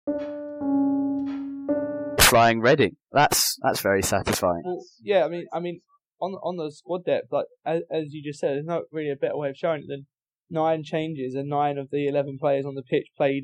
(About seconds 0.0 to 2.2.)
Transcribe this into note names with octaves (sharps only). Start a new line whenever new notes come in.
D4
C#4
D4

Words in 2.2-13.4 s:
flying Reading. That's that's very satisfying. Well, yeah, I mean, I mean, on on the squad depth, like as, as you just said, there's not really a better way of showing it than nine changes and nine of the eleven players on the pitch played